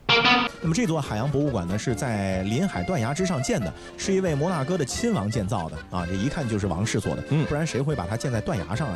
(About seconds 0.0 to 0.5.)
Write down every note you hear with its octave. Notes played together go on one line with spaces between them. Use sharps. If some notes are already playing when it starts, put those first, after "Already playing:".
A#3
B3